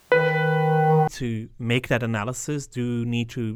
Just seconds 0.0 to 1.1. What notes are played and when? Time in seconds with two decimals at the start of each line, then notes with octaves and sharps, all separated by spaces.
0.12 D#3 B4